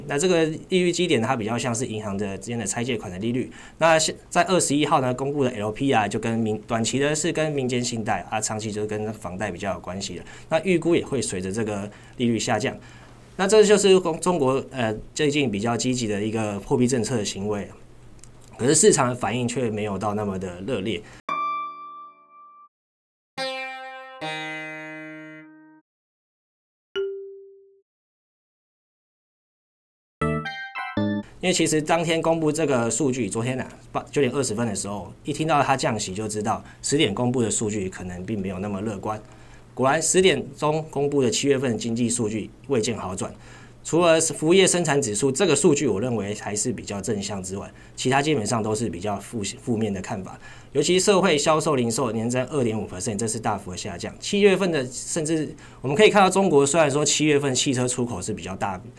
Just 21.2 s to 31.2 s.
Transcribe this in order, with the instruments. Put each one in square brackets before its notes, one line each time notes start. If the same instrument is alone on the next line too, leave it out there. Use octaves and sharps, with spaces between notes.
[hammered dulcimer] D6
[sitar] C4
D#3
[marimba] G4
[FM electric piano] D#2 A3 D5 E5
G5 G6 A#6 C7
F#5 G5 B5 C6 E6
G#2 D4 A6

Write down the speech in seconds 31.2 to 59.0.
因为其实当天公布这个数据，昨天呢八九点二十分的时候，一听到它降息就知道十点公布的数据可能并没有那么乐观。果然十点钟公布的七月份经济数据未见好转，除了服务业生产指数这个数据我认为还是比较正向之外，其他基本上都是比较负负面的看法。尤其社会销售零售年增二点五 percent，这是大幅的下降。七月份的甚至我们可以看到，中国虽然说七月份汽车出口是比较大，